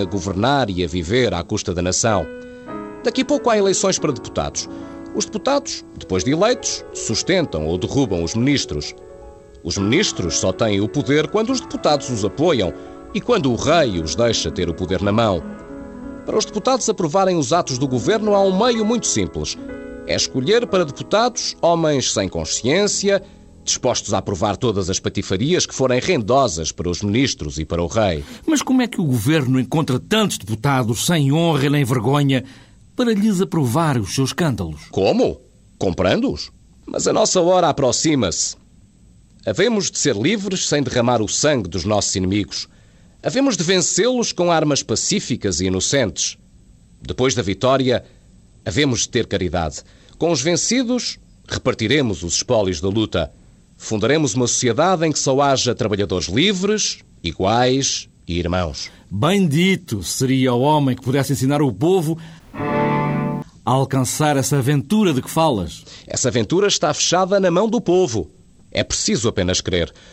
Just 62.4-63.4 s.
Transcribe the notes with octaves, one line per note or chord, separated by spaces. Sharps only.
A2 D3 F#3 G3 B3 D4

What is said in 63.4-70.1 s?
a alcançar essa aventura de que falas. Essa aventura está fechada na mão do povo. É preciso apenas crer.